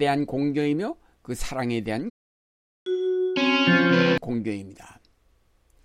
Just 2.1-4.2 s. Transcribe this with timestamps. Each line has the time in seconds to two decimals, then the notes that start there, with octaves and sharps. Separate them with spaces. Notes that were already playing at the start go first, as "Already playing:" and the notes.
2.86 F#4
3.37 C4 C#4
3.67 F3
3.90 C#2 B4